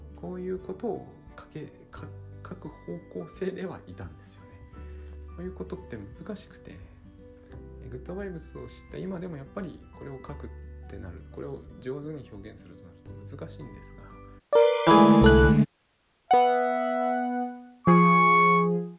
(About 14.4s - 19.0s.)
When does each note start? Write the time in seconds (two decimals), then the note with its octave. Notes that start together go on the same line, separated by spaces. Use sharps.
14.53 A#4 B4 D5 C6 D6
14.87 D3 E3 G#3 A3 G#4
15.22 C2 A4 F#6
16.31 B3 E5 F#5
17.87 F3 G#4 C#6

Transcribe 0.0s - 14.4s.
こういうことを書け書く方向性ではいたんですよね。こういうことって難しくてグッドバイブスを知った今でもやっぱりこれを書くっってなるこれを上手に表現するとなると難しいんですが